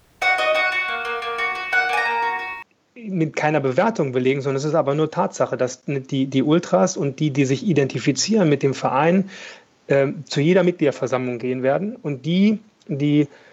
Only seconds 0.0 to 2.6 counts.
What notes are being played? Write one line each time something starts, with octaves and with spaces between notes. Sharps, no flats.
F#4 F#5
F#4 D#5
F#4 F#5
F#4
A#3
A#3
A#3
F#4
F#4
A#3 F#5
A#3 G#5
A#5
A#3
F#4
F#4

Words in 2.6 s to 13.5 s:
mit keiner Bewertung belegen, sondern es ist aber nur Tatsache, dass die, die Ultras und die, die sich identifizieren mit dem Verein, äh, zu jeder Mitgliederversammlung gehen werden und die, die